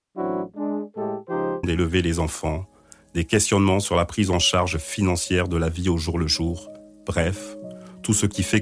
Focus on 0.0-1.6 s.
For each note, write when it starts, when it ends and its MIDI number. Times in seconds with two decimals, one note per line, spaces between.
0.17 0.41 33
0.17 0.41 54
0.17 0.41 60
0.17 0.41 62
0.17 0.41 64
0.17 0.41 66
0.56 0.81 56
0.56 0.81 62
0.96 1.16 45
0.96 1.16 56
0.96 1.16 67
0.96 1.16 69
1.29 1.55 37
1.29 1.55 53
1.29 1.55 63
1.29 1.55 67
1.29 1.55 72